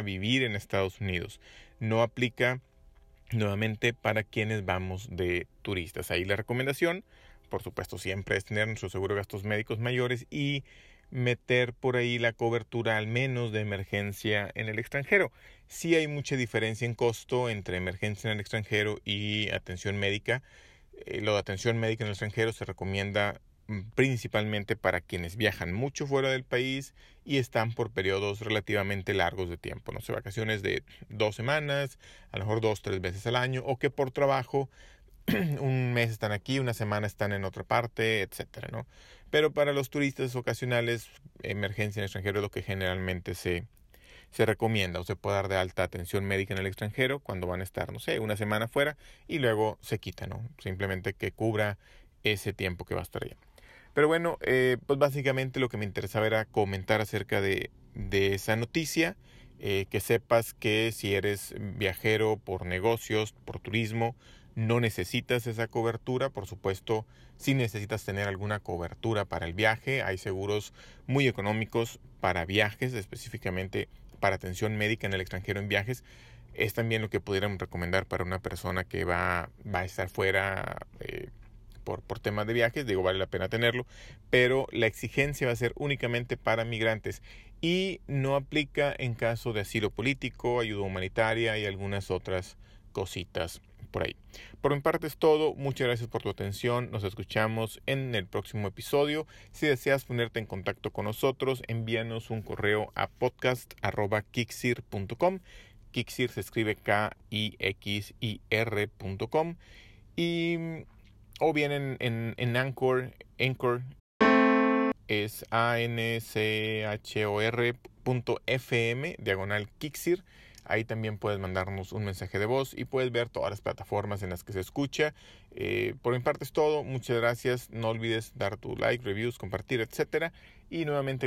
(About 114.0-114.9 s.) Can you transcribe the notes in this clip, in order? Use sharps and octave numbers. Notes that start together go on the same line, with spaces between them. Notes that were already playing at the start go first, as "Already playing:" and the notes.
A3 C4